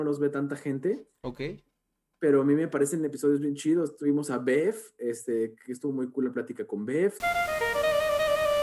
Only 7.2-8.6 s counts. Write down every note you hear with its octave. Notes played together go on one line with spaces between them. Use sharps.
F5
F5
D#5
A#4
D5
D#5
D5
D#5
D5
D#5
D5
D#5
D5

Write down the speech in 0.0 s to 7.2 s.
los ve tanta gente. Ok pero a mí me parecen episodios bien chidos. Tuvimos a Bev, este, que estuvo muy cool la plática con Bev.